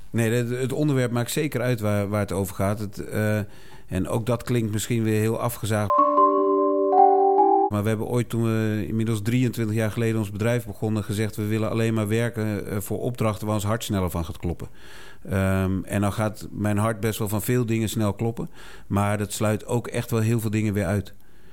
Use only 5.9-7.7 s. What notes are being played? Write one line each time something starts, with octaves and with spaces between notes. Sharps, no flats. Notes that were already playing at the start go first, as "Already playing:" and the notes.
Already playing: D5 C6
D4 C#6
G4 C6
D4
D5
G4
F#5
G4 G5
G4
E4 G#5